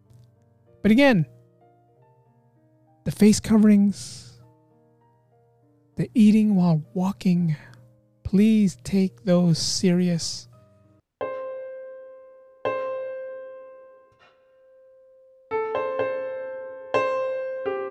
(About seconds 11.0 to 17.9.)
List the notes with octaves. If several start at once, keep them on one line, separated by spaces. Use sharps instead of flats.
C5
C5
A4
C5
C5
C5
G4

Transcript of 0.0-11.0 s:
But again, the face coverings, the eating while walking, please take those serious.